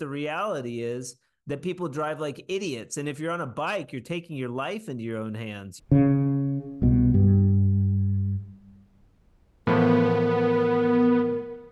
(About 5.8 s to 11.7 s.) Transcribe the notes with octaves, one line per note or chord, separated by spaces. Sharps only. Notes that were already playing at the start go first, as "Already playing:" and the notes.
C#3
C2 B2
G2
A2 E3 F3 B3 A#4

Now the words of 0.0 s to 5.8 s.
the reality is that people drive like idiots. And if you're on a bike, you're taking your life into your own hands,